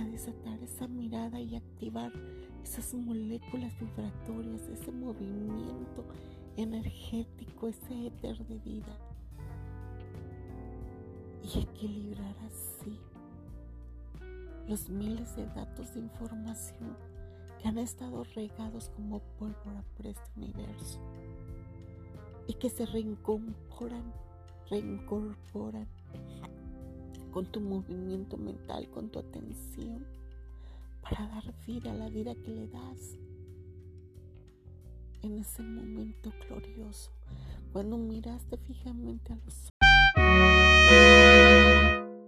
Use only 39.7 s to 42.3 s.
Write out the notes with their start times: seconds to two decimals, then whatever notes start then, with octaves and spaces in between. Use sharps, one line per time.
39.82 F#1 G5
40.17 D2 F#3 F#4 D#5
40.87 G#3 F4 B4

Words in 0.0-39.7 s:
desatar esa mirada y activar esas moléculas vibratorias, ese movimiento energético, ese éter de vida. Y equilibrar así los miles de datos de información que han estado regados como pólvora por este universo y que se reincorporan, reincorporan con tu movimiento mental, con tu atención, para dar vida a la vida que le das en ese momento glorioso, cuando miraste fijamente a los